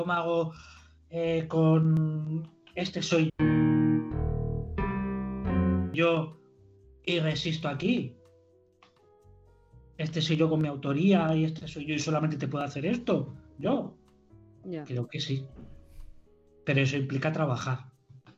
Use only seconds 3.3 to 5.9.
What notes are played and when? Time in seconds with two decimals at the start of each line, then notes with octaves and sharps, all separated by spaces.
3.39 A#2 D#3
4.11 D#1
4.78 C2 G3
5.45 F2 F#3 C4